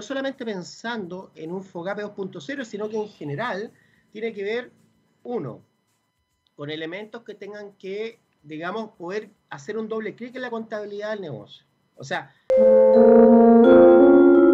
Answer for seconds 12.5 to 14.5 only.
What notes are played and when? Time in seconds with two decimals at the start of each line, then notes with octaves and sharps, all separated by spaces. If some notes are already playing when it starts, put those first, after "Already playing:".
Already playing: C5
12.58 A3
12.94 A#3 A4
13.29 A#3
13.64 C4 F4
13.99 C#4
14.35 E4